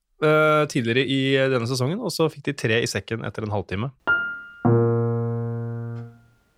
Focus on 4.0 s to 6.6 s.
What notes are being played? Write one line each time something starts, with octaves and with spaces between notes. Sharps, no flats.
F6
A#2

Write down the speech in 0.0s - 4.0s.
eh, tidligere i denne sesongen, og så fikk de tre i sekken etter en halvtime